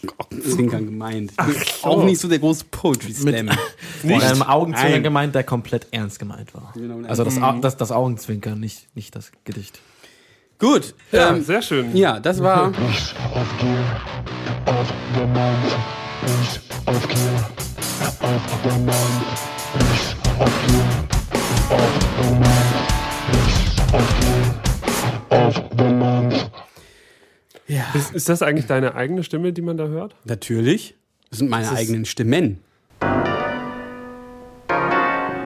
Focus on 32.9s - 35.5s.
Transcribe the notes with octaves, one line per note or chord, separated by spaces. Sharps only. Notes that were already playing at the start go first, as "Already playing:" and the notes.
G1 C3 D#3 F#3 A#3 B4
D5 A#5
B3
C#3 F3 C#4 D#4 F4 A#4
C#4 D#4 F#4 C5 A5